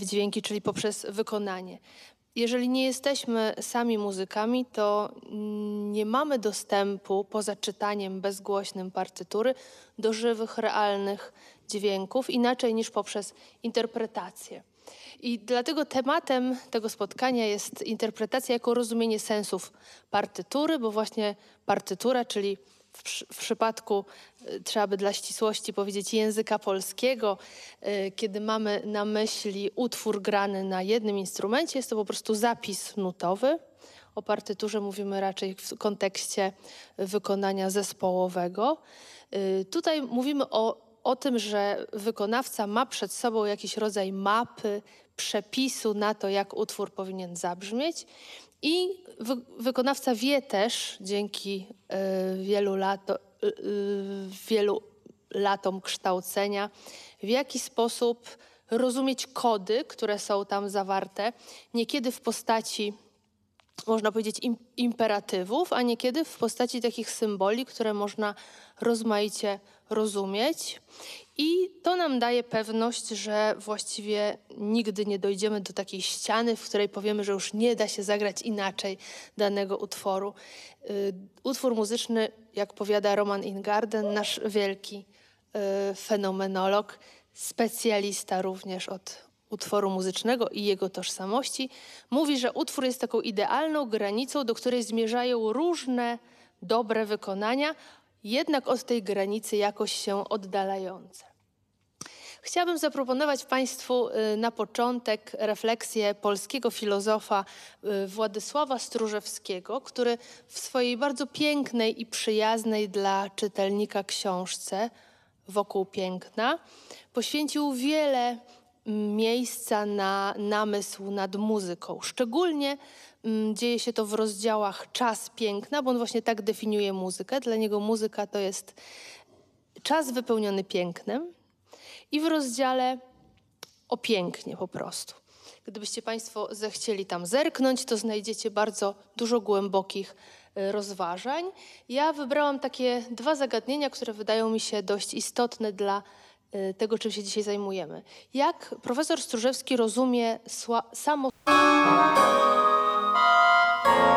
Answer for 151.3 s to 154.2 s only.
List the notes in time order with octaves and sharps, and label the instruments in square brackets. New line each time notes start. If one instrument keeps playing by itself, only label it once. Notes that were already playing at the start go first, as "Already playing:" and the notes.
[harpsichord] D4 F#4 [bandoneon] G#5 C#6 E6
[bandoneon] D#3 F3 G3 [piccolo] D#6
[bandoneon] D#4
[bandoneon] G#3 [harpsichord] B3 C#5 G5
[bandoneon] F5 B5 C6
[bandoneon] F2 F3 A#3 [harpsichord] C#5 [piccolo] A#5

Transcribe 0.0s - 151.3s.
dźwięki, czyli poprzez wykonanie. Jeżeli nie jesteśmy sami muzykami, to nie mamy dostępu poza czytaniem bezgłośnym partytury do żywych, realnych dźwięków, inaczej niż poprzez interpretację. I dlatego tematem tego spotkania jest interpretacja jako rozumienie sensów partytury, bo właśnie partytura, czyli w, przypadku, y, trzeba by dla ścisłości powiedzieć, języka polskiego, y, kiedy mamy na myśli utwór grany na jednym instrumencie, jest to po prostu zapis nutowy. O partyturze mówimy raczej w kontekście wykonania zespołowego. Y, tutaj mówimy o o tym, że wykonawca ma przed sobą jakiś rodzaj mapy, przepisu na to, jak utwór powinien zabrzmieć. I wy wykonawca wie też dzięki y, wielu, lato, y, wielu latom kształcenia, w jaki sposób rozumieć kody, które są tam zawarte, niekiedy w postaci można powiedzieć, im, imperatywów, a niekiedy w postaci takich symboli, które można rozmaicie rozumieć. I to nam daje pewność, że właściwie nigdy nie dojdziemy do takiej ściany, w której powiemy, że już nie da się zagrać inaczej danego utworu. Y, utwór muzyczny, jak powiada Roman Ingarden, nasz wielki y, fenomenolog, specjalista również od utworu muzycznego i jego tożsamości, mówi, że utwór jest taką idealną granicą, do której zmierzają różne dobre wykonania, jednak od tej granicy jakoś się oddalające. Chciałabym zaproponować Państwu y, na początek refleksję polskiego filozofa y, Władysława Stróżewskiego, który w swojej bardzo pięknej i przyjaznej dla czytelnika książce Wokół piękna poświęcił wiele miejsca na namysł nad muzyką. Szczególnie mm, dzieje się to w rozdziałach Czas piękna, bo on właśnie tak definiuje muzykę. Dla niego muzyka to jest czas wypełniony pięknem i w rozdziale o pięknie po prostu. Gdybyście Państwo zechcieli tam zerknąć, to znajdziecie bardzo dużo głębokich y, rozważań. Ja wybrałam takie dwa zagadnienia, które wydają mi się dość istotne dla tego, czym się dzisiaj zajmujemy. Jak profesor Stróżewski rozumie samo